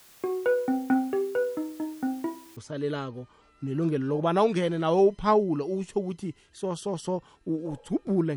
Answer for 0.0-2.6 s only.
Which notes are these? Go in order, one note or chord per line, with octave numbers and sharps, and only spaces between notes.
F#4
B4
C4
C4
G4
B4
D#4
D#4
C4
E4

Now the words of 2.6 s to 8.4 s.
osalelako unelungelo lokuba na ungene nawe uphawule utsho ukuthi so so so u- udzubhule